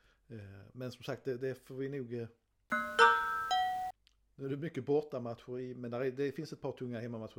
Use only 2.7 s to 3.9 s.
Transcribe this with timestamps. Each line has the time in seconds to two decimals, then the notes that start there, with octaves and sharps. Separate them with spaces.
2.72 A#3 F#6
2.99 A#4 A#5 D6 E6 F#6 G6
3.51 F#5